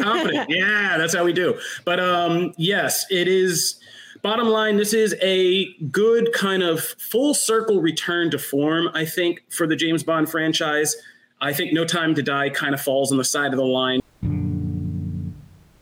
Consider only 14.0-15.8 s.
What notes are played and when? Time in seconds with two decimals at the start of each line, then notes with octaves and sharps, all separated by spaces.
14.23 A#1 F#2 D3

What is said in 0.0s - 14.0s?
Confident. yeah, that's how we do. But um, yes, it is. Bottom line, this is a good kind of full circle return to form, I think, for the James Bond franchise. I think No Time to Die kind of falls on the side of the line